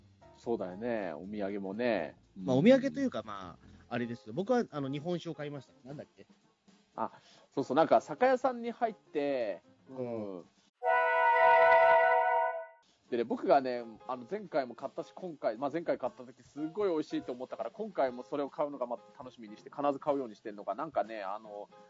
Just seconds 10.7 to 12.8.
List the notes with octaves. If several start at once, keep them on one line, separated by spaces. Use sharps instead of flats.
B4 E5 F#5 A#5